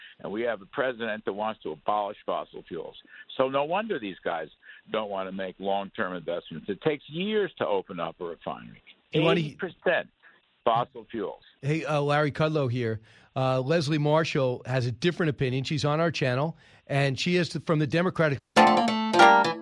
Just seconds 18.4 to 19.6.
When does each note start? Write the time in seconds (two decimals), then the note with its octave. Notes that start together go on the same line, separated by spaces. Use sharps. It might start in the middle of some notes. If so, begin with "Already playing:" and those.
18.56 D3 F3 A3 C4
18.67 A3
18.77 A#3
18.88 A3
19.13 F3
19.19 G3 A#3 D4 G4 A#4
19.44 E3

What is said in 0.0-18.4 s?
And we have a president that wants to abolish fossil fuels. So no wonder these guys don't want to make long term investments. It takes years to open up a refinery. 80% fossil fuels. Hey, uh, Larry Kudlow here. Uh, Leslie Marshall has a different opinion. She's on our channel, and she is, from the Democratic